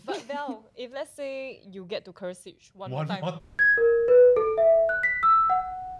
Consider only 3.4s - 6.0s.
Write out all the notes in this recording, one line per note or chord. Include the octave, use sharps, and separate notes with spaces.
G#6
A#4
B4
A4
E5
F#6
B6
E6
F#5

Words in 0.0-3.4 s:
But Val, if let's say you get to curse switch one, One more time, more